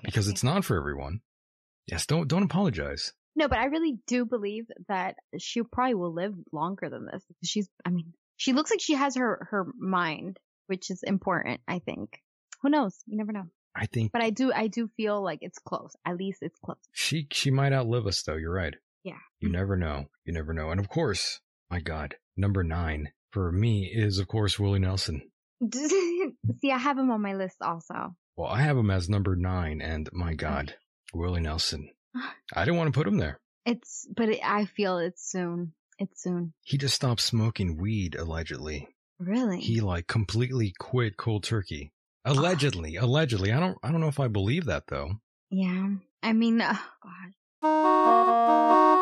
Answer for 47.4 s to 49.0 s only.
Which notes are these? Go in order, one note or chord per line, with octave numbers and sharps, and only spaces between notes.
D#4
F#4
A#3
A#3
D#4
F#4